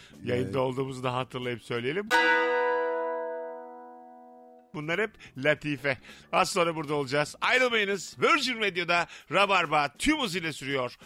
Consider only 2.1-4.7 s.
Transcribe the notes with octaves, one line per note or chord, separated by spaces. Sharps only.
B3 E4 B4 A#5